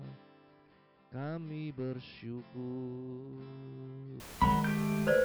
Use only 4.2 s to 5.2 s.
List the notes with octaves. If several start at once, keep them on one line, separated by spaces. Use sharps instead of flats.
D#3 F#3 G#3 B5
A3 G4 G6
B4 C5 D5